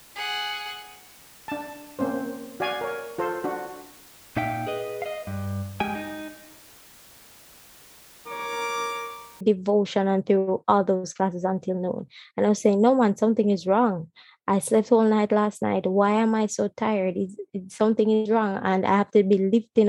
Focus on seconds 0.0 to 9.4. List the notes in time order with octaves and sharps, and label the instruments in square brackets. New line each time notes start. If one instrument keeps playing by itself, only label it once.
[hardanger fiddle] G#4 F#5
[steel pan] D4 A5
A#3 C4 C#4 C5
F#4 D5 F5 G#5
A#4 C#5
F4 A4 C5
D4 F#4
[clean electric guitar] A#2 D#4 E5 F5 G5
G#4 B4 D#5
D#5 F5
G2
G2 G#3 G4 G5 G#5
D#4
[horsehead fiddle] A#4 C#5 [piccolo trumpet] D6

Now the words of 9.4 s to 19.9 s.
devotion and through all those classes until noon. And I was saying, no man, something is wrong. I slept all night last night. Why am I so tired? Is something is wrong, and I have to be lifting